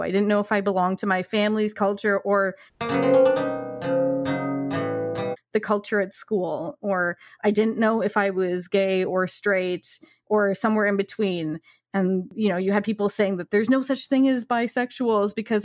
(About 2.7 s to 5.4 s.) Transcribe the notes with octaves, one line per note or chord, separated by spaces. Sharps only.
A#3
C#3 F#3 B3
C4
C#4
D4
B2 G3 D#4
C#3 F3
C#3 F#3 D#4
A2 E3 G3
B2 G3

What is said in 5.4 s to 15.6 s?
the culture at school, or I didn't know if I was gay or straight or somewhere in between. And, you know, you had people saying that there's no such thing as bisexuals because